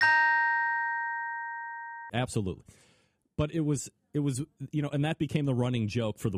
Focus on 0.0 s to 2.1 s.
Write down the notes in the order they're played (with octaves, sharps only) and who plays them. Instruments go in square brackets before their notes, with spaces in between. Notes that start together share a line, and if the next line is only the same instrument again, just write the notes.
[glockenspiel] A#5 G6 A#6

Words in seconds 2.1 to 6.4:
Absolutely. But it was it was you know, and that became the running joke for the